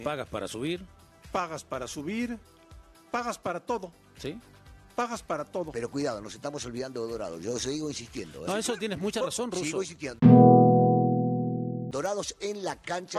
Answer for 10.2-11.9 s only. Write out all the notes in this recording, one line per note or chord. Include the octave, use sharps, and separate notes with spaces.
B2 E3 G#3 A#3 B3